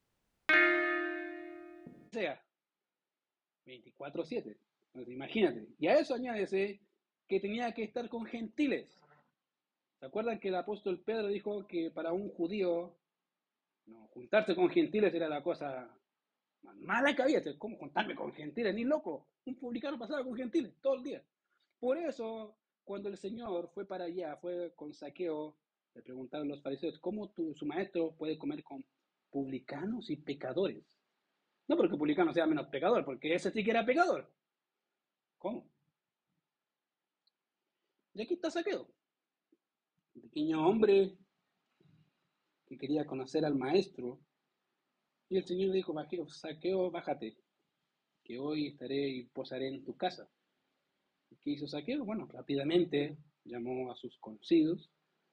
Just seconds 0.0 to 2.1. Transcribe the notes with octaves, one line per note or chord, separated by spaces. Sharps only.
D#4 F4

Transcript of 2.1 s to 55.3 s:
sea. 24-7. imagínate. Y a eso añádese que tenía que estar con gentiles. ¿Se acuerdan que el apóstol Pedro dijo que para un judío no, juntarse con gentiles era la cosa más mala que había? ¿Cómo juntarme con gentiles? Ni loco. Un publicano pasaba con gentiles todo el día. Por eso, cuando el Señor fue para allá, fue con saqueo le preguntaron los fariseos, ¿cómo tu, su maestro puede comer con publicanos y pecadores? No porque publicano sea menos pecador, porque ese sí que era pecador. ¿Cómo? Y aquí está Saqueo, un pequeño hombre que quería conocer al maestro. Y el Señor dijo, Saqueo, bájate, que hoy estaré y posaré en tu casa. ¿Y qué hizo Saqueo? Bueno, rápidamente llamó a sus conocidos